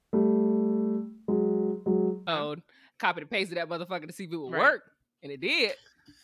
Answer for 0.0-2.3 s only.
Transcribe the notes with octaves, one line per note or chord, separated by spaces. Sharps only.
G3 A3
F#3 G#3
F#3 G#3